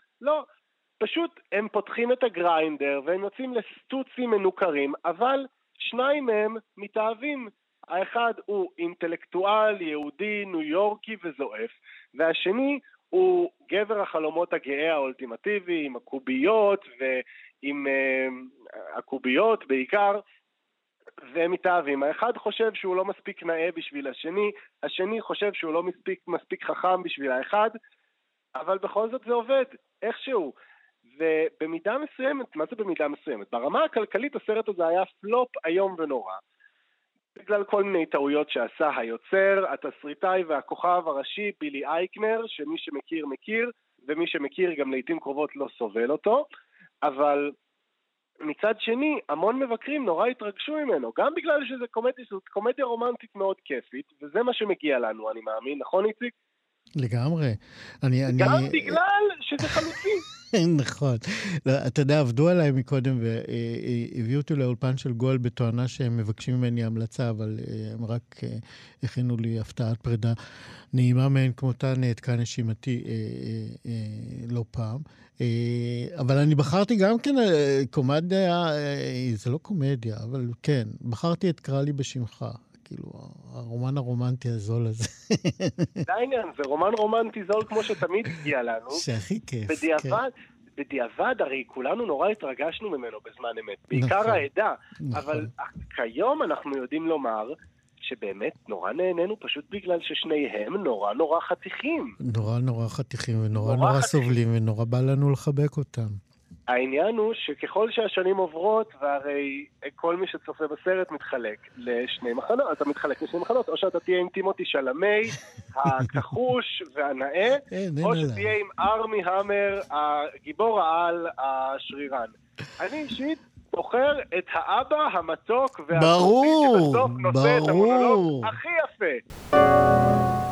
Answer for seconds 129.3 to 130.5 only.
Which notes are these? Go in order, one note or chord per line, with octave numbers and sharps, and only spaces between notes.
F2 B2 G#3 C#4 F#4 G#4 D5